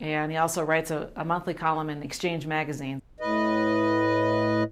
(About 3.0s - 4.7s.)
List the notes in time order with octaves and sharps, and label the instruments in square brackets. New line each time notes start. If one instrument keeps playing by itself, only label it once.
[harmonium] A2 B4 D#5